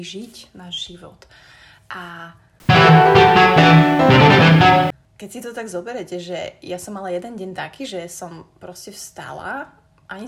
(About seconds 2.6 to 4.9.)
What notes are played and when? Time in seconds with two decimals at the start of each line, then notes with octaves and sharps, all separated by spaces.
2.70 F#3
2.74 E3 G4 B4
2.84 F#4 A4
2.95 F#4 A4
3.05 G4 B4
3.15 G3 F#4 A4
3.36 F#3
3.57 E3 D4 F#4
3.99 C4 E4
4.10 C3
4.13 D4
4.20 D3
4.27 G3 C4 E4
4.41 E3 D4
4.61 F#3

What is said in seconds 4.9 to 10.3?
keď si to tak zoberete, že ja som mala jeden deň taký, že som proste vstala, ani